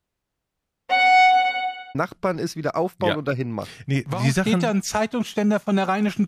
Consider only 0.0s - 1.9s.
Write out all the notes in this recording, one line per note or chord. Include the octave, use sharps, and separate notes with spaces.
F#5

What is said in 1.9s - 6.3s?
Nachbarn ist, wieder aufbauen Ja. und dahin machen. nee, Warum die Sachen, steht da ein Zeitungsständer von der Rheinischen